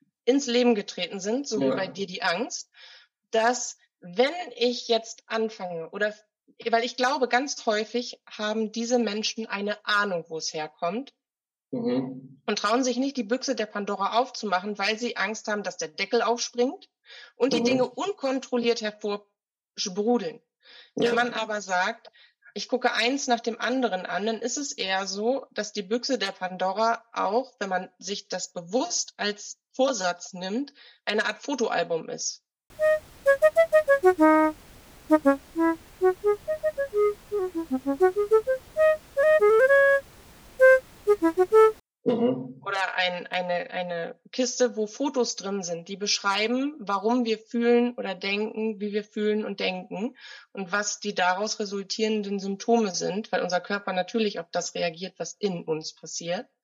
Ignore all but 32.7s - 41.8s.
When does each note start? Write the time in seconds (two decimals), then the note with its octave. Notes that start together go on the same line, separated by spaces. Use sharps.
32.80 D#5
33.26 C#5
33.42 D#5
33.56 E5
33.73 D#5
33.88 C#5
34.03 F#4
34.18 D#4
35.10 D#4
35.25 C#4
35.56 E4
36.01 F#4
36.24 G#4
36.48 D#5
36.63 D#5
36.77 C#5
36.94 G#4
37.31 G#4
37.39 F#4
37.54 E4
37.70 C4
37.85 C#4
38.00 F#4
38.16 G#4
38.31 A4
38.47 C5
38.77 D#5
39.17 C#5
39.23 D#5
39.41 G#4
39.50 A4
39.60 C5
39.68 C#5
40.60 C5
41.07 G#4
41.22 E4
41.37 F#4
41.52 A4